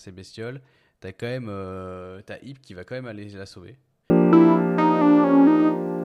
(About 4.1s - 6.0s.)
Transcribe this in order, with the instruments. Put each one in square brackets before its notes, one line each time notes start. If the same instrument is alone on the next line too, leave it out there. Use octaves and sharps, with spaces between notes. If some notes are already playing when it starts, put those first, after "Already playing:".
Already playing: [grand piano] F3 A#3 D4 G4
[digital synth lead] E4
D#4
D4
C#4
D#4